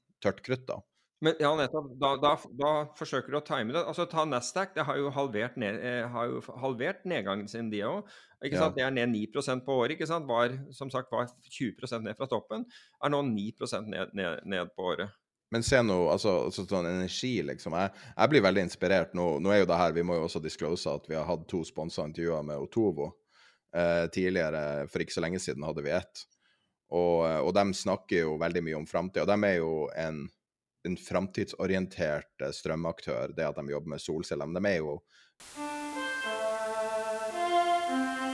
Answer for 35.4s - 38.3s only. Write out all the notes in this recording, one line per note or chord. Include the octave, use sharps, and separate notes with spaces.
D4
C5
A3
F4
C4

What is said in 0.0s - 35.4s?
tørt krutt, da. Men ja, nettopp. Da, da, da, forsøker du å time det. Altså Ta Nasdaq, det har jo halvert, ned, eh, har jo halvert nedgangen sin, de òg. Ja. Det er ned 9% på året. ikke sant? Var, som sagt var 20% ned fra toppen. Er nå 9 ned, ned, ned på året. Men se nå, altså, altså sånn energi, liksom. Jeg, jeg, blir veldig inspirert. Nå, nå, er jo det her, Vi må jo også disclose at vi har hatt to sponsa intervjuer med Otovo. Eh, tidligere, for ikke så lenge siden, hadde vi ett. Og, og de snakker jo veldig mye om framtida. De er jo en, en framtidsorientert strømaktør, det at de jobber med solceller. Men de er jo